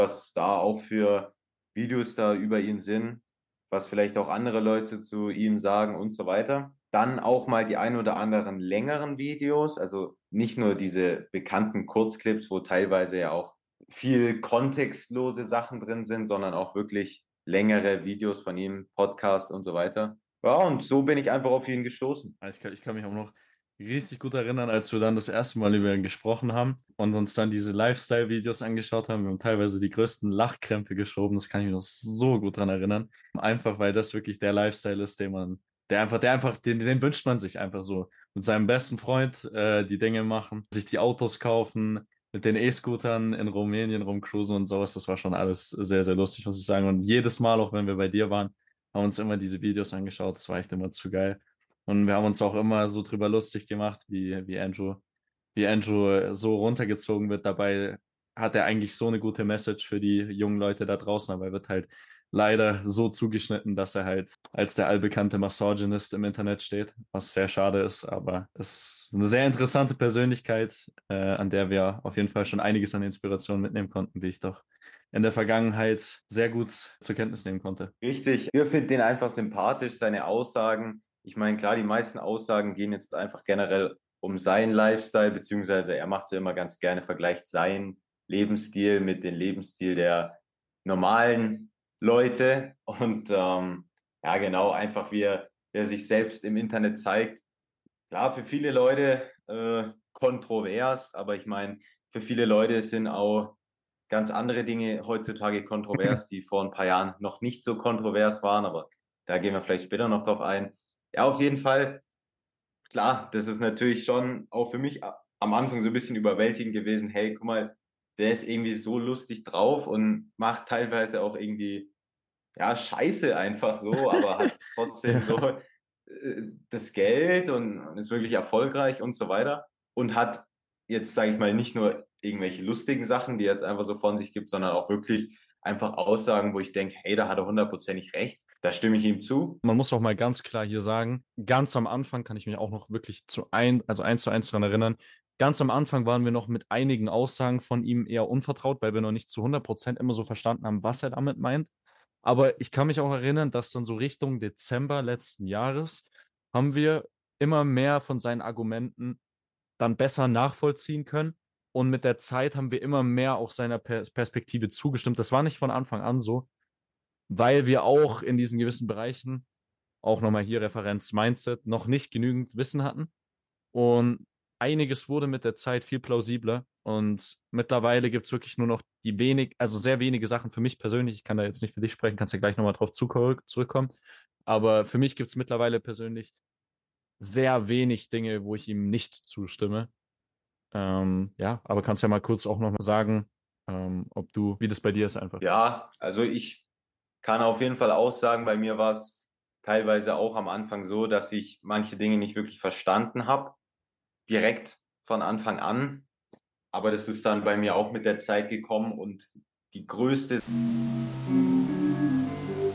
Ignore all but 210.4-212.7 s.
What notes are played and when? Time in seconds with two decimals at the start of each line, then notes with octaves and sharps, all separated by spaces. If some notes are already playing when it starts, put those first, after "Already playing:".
210.47 C2 A#3
210.68 C2
210.87 C2
211.07 C2
211.27 F#3 C4
211.47 D2 C4
211.67 F#3 D4
211.86 C#3 D4
212.07 G2 C4
212.27 D3 C#4
212.47 G2 G4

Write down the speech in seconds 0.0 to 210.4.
was da auch für Videos da über ihn sind, was vielleicht auch andere Leute zu ihm sagen und so weiter. Dann auch mal die ein oder anderen längeren Videos, also nicht nur diese bekannten Kurzclips, wo teilweise ja auch viel kontextlose Sachen drin sind, sondern auch wirklich längere Videos von ihm, Podcast und so weiter. Ja, und so bin ich einfach auf ihn gestoßen. Ich kann, ich kann mich auch noch richtig gut erinnern, als wir dann das erste Mal über ihn gesprochen haben und uns dann diese Lifestyle-Videos angeschaut haben. Wir haben teilweise die größten Lachkrämpfe geschoben. Das kann ich mich noch so gut dran erinnern. Einfach weil das wirklich der Lifestyle ist, den man, der einfach, der einfach, den, den wünscht man sich einfach so. Mit seinem besten Freund äh, die Dinge machen, sich die Autos kaufen, mit den E-Scootern in Rumänien rumcruisen und sowas. Das war schon alles sehr, sehr lustig, muss ich sagen. Und jedes Mal, auch wenn wir bei dir waren, haben uns immer diese Videos angeschaut. Das war echt immer zu geil. Und wir haben uns auch immer so drüber lustig gemacht, wie, wie Andrew, wie Andrew so runtergezogen wird. Dabei hat er eigentlich so eine gute Message für die jungen Leute da draußen, aber er wird halt leider so zugeschnitten, dass er halt als der allbekannte Misogynist im Internet steht, was sehr schade ist, aber es ist eine sehr interessante Persönlichkeit, äh, an der wir auf jeden Fall schon einiges an Inspiration mitnehmen konnten, wie ich doch in der Vergangenheit sehr gut zur Kenntnis nehmen konnte. Richtig. Wir finden den einfach sympathisch, seine Aussagen. Ich meine, klar, die meisten Aussagen gehen jetzt einfach generell um seinen Lifestyle, beziehungsweise er macht es ja immer ganz gerne, vergleicht seinen Lebensstil mit dem Lebensstil der normalen Leute. Und ähm, ja, genau, einfach wie er, wie er sich selbst im Internet zeigt. Klar, für viele Leute äh, kontrovers, aber ich meine, für viele Leute sind auch ganz andere Dinge heutzutage kontrovers, die vor ein paar Jahren noch nicht so kontrovers waren, aber da gehen wir vielleicht später noch drauf ein. Ja, auf jeden Fall, klar, das ist natürlich schon auch für mich am Anfang so ein bisschen überwältigend gewesen. Hey, guck mal, der ist irgendwie so lustig drauf und macht teilweise auch irgendwie, ja, Scheiße einfach so, aber hat trotzdem so äh, das Geld und, ist wirklich erfolgreich und so weiter und hat jetzt, sage ich mal, nicht nur irgendwelche lustigen Sachen, die jetzt einfach so von sich gibt, sondern auch wirklich einfach Aussagen, wo ich denke, hey, da hat er hundertprozentig recht. Da stimme ich ihm zu. Man muss auch mal ganz klar hier sagen, ganz am Anfang kann ich mich auch noch wirklich zu ein, also eins zu eins daran erinnern. Ganz am Anfang waren wir noch mit einigen Aussagen von ihm eher unvertraut, weil wir noch nicht zu 100 Prozent immer so verstanden haben, was er damit meint. Aber ich kann mich auch erinnern, dass dann so Richtung Dezember letzten Jahres haben wir immer mehr von seinen Argumenten dann besser nachvollziehen können und mit der Zeit haben wir immer mehr auch seiner Perspektive zugestimmt. Das war nicht von Anfang an so, weil wir auch in diesen gewissen Bereichen, auch nochmal hier Referenz Mindset, noch nicht genügend Wissen hatten. Und einiges wurde mit der Zeit viel plausibler. Und mittlerweile gibt's wirklich nur noch die wenig, also sehr wenige Sachen für mich persönlich. Ich kann da jetzt nicht für dich sprechen, kannst ja gleich nochmal drauf zurückkommen. Aber für mich gibt's mittlerweile persönlich sehr wenig Dinge, wo ich ihm nicht zustimme. Ähm, ja, aber kannst ja mal kurz auch noch mal sagen, ähm, ob du, wie das bei dir ist einfach. Ja, also ich kann auf jeden Fall auch sagen, bei mir war es teilweise auch am Anfang so, dass ich manche Dinge nicht wirklich verstanden habe, direkt von Anfang an. Aber das ist dann bei mir auch mit der Zeit gekommen und die größte,